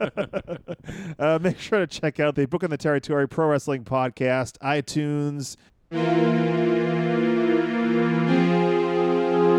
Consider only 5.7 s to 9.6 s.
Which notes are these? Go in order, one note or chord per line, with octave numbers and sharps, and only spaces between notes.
E3 A#3 F4
F3 C4 F4 G#4